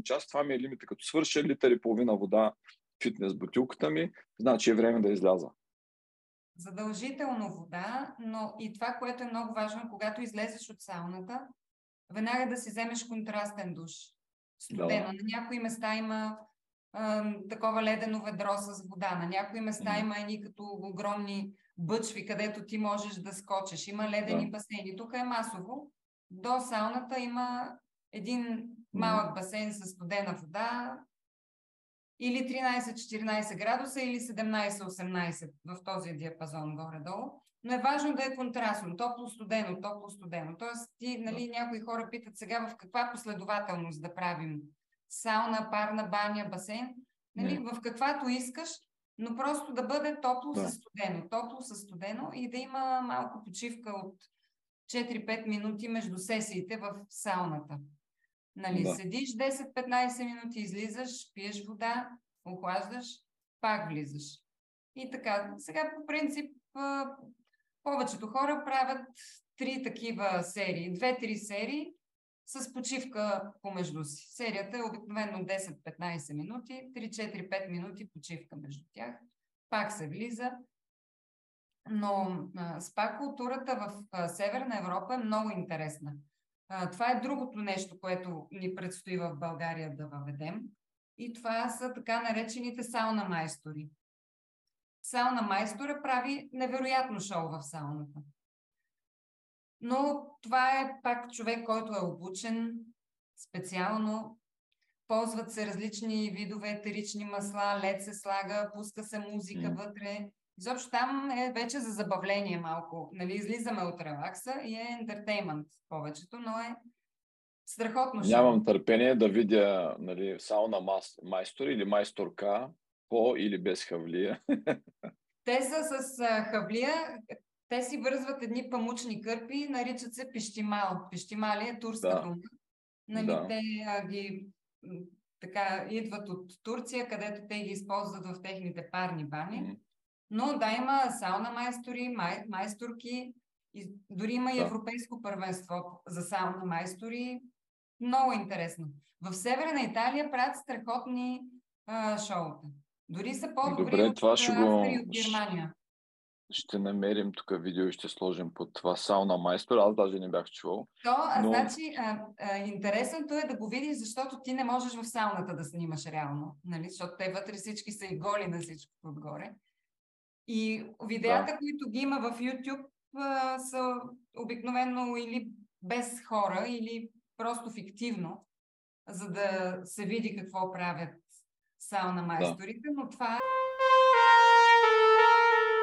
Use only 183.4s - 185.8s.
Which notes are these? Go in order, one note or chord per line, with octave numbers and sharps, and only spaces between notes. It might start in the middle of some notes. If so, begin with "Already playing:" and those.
Already playing: C5
C5
A#4
A4
A#4
A4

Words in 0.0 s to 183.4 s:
час. Това ми е лимита. Като свърша литър и половина вода фитнес бутилката ми, значи е време да изляза. Задължително вода, но и това, което е много важно, когато излезеш от сауната, веднага да си вземеш контрастен душ. Студено. Да. На някои места има а, такова ледено ведро с вода, на някои места mm. има едни като огромни бъчви, където ти можеш да скочиш. Има ледени да. басейни. Тук е масово. До сауната има един малък басейн с студена вода, или 13-14 градуса, или 17-18 в този диапазон горе-долу. Но е важно да е контрастно, топло-студено, топло-студено. Тоест, ти, нали, някои хора питат сега в каква последователност да правим сауна, парна баня, басейн. Нали, в каквато искаш, но просто да бъде топло Да. със студено. Топло със студено и да има малко почивка от 4-5 минути между сесиите в сауната. Нали, Да. седиш 10-15 минути, излизаш, пиеш вода, охлаждаш, пак влизаш. И така, сега по принцип повечето хора правят три такива серии, две-три серии с почивка помежду си. Серията е обикновено 10-15 минути, 3-4-5 минути почивка между тях. Пак се влиза. Но а, спа културата в Северна Европа е много интересна. Това е другото нещо, което ни предстои в България да въведем. И това са така наречените сауна майстори. Сауна майстора прави невероятно шоу в сауната. Но това е пак човек, който е обучен специално. Ползват се различни видове етерични масла, лед се слага, пуска се музика Мгм. вътре. Изобщо там е вече за забавление малко. Нали, излизаме от релакса и е ентертеймент повечето, но е страхотно. Нямам търпение да видя нали, сауна майстор или майсторка по или без хавлия. Те са с хавлия, те си вързват едни памучни кърпи, наричат се пищимал. Пищимали е турска Да. дума. Нали, Да. Те а, ги така идват от Турция, където те ги използват в техните парни бани. Но да, има сауна майстори, май, майсторки, и дори има и Да. европейско първенство за сауна майстори. Много интересно. В Северна Италия правят страхотни а, шоута. Дори са по-добри Добре, от това ще го- и от Германия. Ще намерим тук видео и ще сложим под това сауна майстор. Аз даже не бях чувал. То, а, Но- значи, а, а, интересното е да го видиш, защото ти не можеш в сауната да снимаш реално, нали? защото те вътре всички са и голи на всичко отгоре. И видеята, Да. които ги има в YouTube, а, са обикновено или без хора, или просто фиктивно, за да се види какво правят сауна майсторите, но това